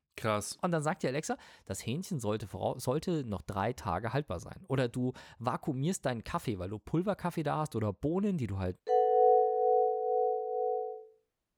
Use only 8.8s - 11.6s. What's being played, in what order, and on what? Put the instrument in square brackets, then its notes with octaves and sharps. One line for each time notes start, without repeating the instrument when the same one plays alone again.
[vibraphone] A4 B4 F#5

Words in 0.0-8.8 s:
Krass. Und dann sagt dir Alexa, das Hähnchen sollte, sollte noch drei Tage haltbar sein. Oder du vakuumierst deinen Kaffee, weil du Pulverkaffee da hast oder Bohnen, die du halt